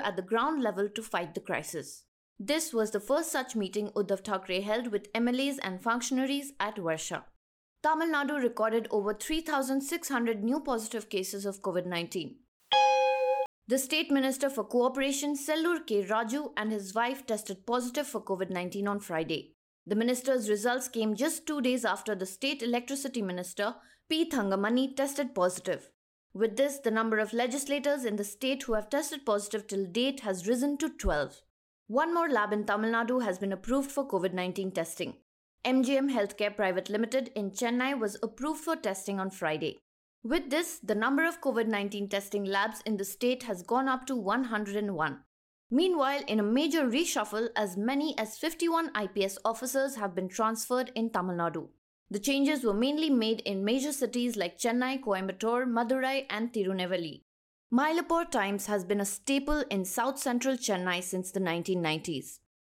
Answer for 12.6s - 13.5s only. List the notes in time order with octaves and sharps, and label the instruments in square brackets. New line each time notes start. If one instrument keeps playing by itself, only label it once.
[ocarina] C5 [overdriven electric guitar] G#5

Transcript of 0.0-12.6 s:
at the ground level to fight the crisis. This was the first such meeting Uddhav Thackeray held with MLAs and functionaries at Varsha. Tamil Nadu recorded over 3,600 new positive cases of COVID 19.